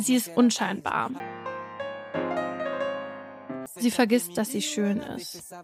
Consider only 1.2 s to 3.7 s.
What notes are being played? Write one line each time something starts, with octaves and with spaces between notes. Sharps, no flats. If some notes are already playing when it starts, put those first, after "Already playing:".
Already playing: G#2 F3 A#3 G5
C5
C#5
G#2 F3 G#3 C4 C#5
F5
D#5
D#5
C#5
C5
C#5
C3